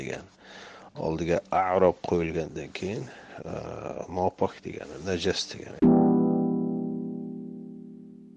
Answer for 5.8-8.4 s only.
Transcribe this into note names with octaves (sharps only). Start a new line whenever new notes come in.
F3 G#3 B3 D4 E4 G4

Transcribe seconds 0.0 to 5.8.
degani oldiga arob qo'yilgandan keyin e, nopok degani najas degani